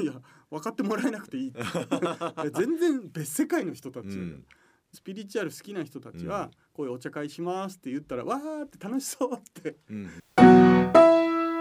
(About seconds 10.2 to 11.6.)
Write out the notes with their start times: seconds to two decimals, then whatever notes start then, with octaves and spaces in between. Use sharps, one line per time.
10.38 E2 B2 F#3 F#4 F#5
10.94 E4 E5